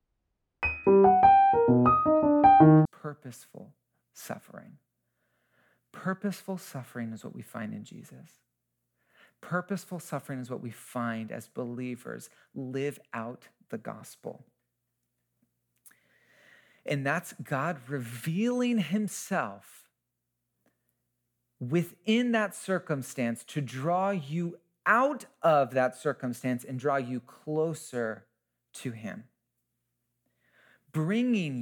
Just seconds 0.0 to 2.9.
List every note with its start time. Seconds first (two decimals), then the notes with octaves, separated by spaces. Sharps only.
0.63 D#7
0.87 G3
1.04 F#5
1.23 G5
1.53 A#4
1.68 B2
1.86 D#6
2.06 D#4
2.23 D4
2.44 G5
2.60 D#3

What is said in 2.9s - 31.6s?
purposeful suffering. Purposeful suffering is what we find in Jesus. Purposeful suffering is what we find as believers live out the gospel. And that's God revealing himself within that circumstance to draw you out of that circumstance and draw you closer to him. Bringing